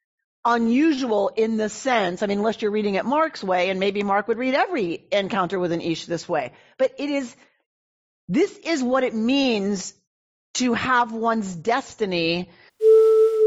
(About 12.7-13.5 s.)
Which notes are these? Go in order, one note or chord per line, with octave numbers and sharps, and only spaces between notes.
A4